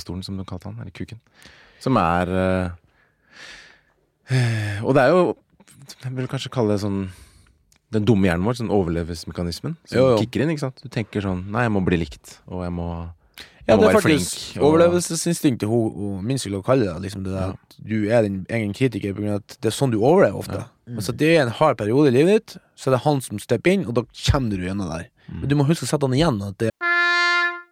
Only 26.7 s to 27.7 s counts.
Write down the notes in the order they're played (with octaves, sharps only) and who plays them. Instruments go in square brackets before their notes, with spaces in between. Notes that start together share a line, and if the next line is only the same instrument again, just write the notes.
[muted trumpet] F4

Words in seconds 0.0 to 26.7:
stolen, som du kalte han, eller kuken, som er øh, Og det er jo Jeg vil kanskje kalle det sånn den dumme hjernen vår, sånn overlevelsesmekanismen, som Jo, jo. kicker inn. ikke sant? Du tenker sånn Nei, jeg må bli likt, og jeg må, Ja, det er faktisk og- overlevelsesinstinktet hun, hun minst vil kalle det. Liksom det der, Ja. at du er din egen kritiker på grunn av at det er sånn du overlever ofte. Ja. Mm. så det er en hard periode i livet ditt, så er det han som stepper inn, og da kommer du gjennom der. Mm. Men du må huske å sette han igjen, at det